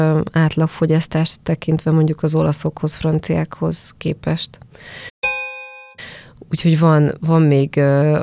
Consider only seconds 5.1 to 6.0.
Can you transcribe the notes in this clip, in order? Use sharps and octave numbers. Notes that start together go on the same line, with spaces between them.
C5 G#5